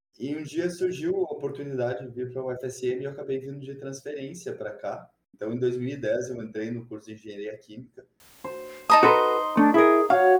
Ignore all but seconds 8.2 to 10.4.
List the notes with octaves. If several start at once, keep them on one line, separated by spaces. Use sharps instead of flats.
C5
D#4 A5 A#5 D#6
F#4 A4 B4 C6
A3 D4
E4 G#4 A#4
F#4 C#5 F5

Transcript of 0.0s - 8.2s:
E um dia surgiu a oportunidade de vir para a UFSM e eu acabei vindo de transferência para cá. Então, em 2010, eu entrei no curso de engenharia química.